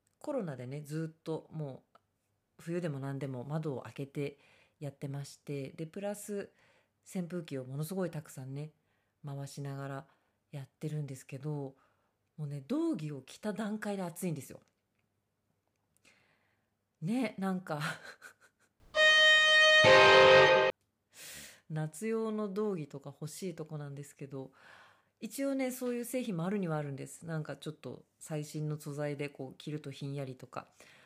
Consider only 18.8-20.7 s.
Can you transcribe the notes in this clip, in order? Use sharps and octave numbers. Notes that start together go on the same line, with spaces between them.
D#5
G4 A4 C5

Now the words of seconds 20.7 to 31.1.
夏用の道着とか欲しいとこなんですけど一応ねそういう製品もあるにはあるんです。なんかちょっと最新の素材でこう着るとひんやりとか。